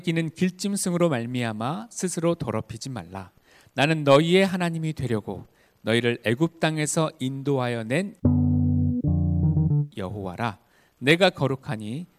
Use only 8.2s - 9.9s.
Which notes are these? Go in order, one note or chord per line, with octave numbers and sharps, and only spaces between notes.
F#2 D3 B3
F2 D3
D#3
D#3
D3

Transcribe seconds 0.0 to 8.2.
기는 길짐승으로 말미암아 스스로 더럽히지 말라. 나는 너희의 하나님이 되려고 너희를 애굽 땅에서 인도하여 낸